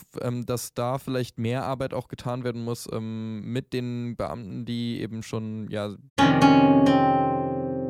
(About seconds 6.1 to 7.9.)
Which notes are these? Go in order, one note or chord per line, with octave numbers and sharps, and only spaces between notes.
F2 C3 D#3 C#4
C#4
C4